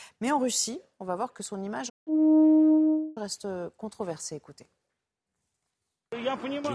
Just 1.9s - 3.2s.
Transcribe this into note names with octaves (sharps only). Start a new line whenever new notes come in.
D#4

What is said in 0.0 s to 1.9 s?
Mais en Russie, on va voir que son image